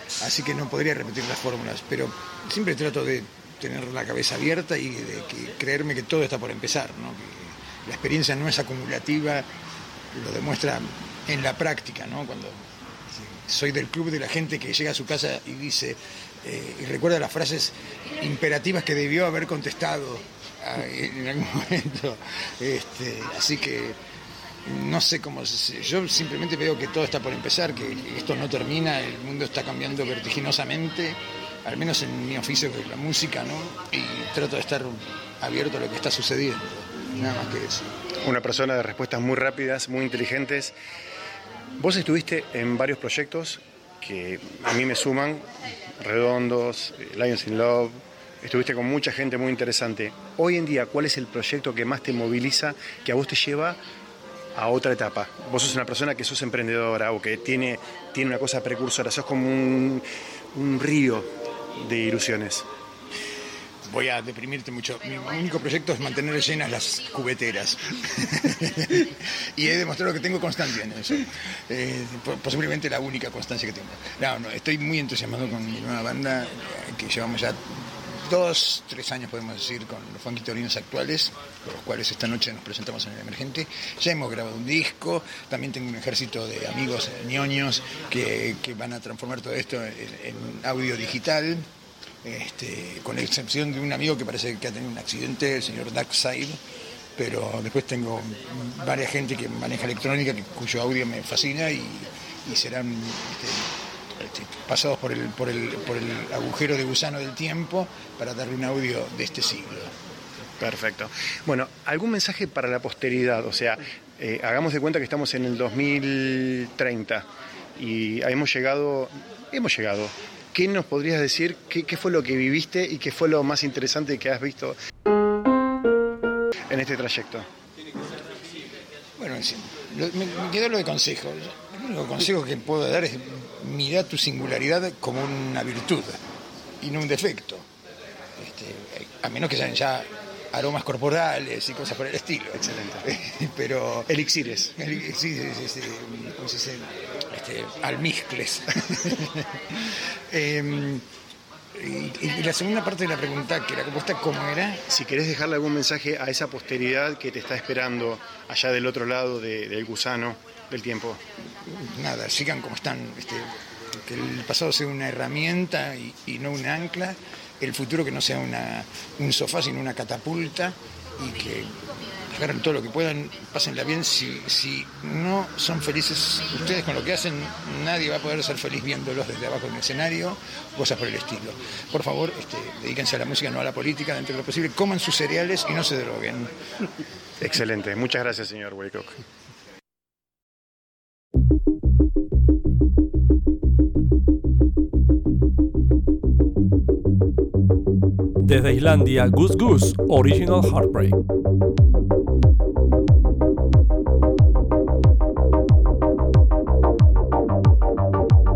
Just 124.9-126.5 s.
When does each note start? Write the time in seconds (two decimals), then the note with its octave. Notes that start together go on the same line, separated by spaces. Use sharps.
125.06 G#3 G#4
125.45 C4 C5
125.84 A#3 A#4
126.23 A#3 A#4